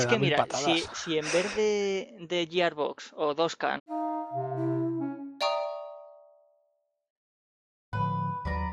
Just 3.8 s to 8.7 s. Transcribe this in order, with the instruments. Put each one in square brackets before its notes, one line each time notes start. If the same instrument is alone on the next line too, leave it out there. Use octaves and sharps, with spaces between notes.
[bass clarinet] D#4 [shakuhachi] F5
[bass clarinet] C3
[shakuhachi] E4
[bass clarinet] C#4
[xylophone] D5 E5 G5 A#5 C#6 D#6
[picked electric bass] A2 D3 F3 [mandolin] B4
[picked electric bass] D#2 F#3 [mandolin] B4 D5 A#5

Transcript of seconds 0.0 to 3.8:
le que da mil mira, patadas. si, si en vez de, de Gearbox o 2K,